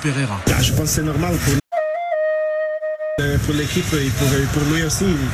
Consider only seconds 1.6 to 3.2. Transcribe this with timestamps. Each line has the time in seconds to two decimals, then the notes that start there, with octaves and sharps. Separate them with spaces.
1.72 F5
1.77 D#5
1.94 F5
2.12 D#5
2.80 D#5
2.98 D#5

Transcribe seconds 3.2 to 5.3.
pour l'équipe et pour, lui aussi.